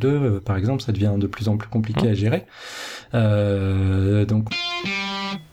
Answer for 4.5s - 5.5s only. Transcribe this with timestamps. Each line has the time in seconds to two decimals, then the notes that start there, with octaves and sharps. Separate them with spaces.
4.51 F4
4.85 G3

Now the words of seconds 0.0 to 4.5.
deux? Euh, Par exemple, ça devient de plus en plus compliqué à gérer. Euh, donc,